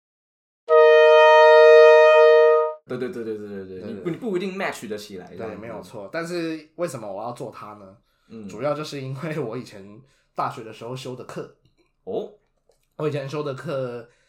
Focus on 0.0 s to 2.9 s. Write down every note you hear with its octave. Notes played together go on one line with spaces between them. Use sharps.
A#4 D#5